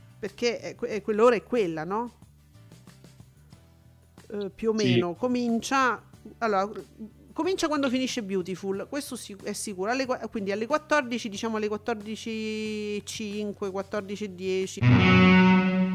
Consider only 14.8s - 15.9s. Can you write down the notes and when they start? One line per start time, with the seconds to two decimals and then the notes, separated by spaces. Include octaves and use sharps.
14.82 B2
14.90 F#2
14.99 F#3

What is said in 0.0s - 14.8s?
perché è è quell'ora è quella, no? Eh, più o Sì. meno comincia allora comincia quando finisce Beautiful questo è sicuro alle quindi alle 14 diciamo alle 14.05 14.10